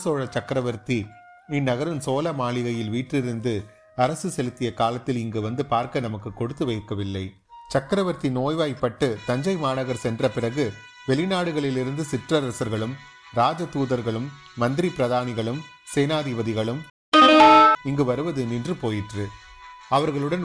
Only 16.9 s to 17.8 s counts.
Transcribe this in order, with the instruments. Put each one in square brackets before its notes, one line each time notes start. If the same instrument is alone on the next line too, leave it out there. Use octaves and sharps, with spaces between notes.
[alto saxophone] D#4 [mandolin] D#5
[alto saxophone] C4
D#4
[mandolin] A4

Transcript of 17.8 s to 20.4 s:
இங்கு வருவது நின்று போயிற்று. அவர்களுடன்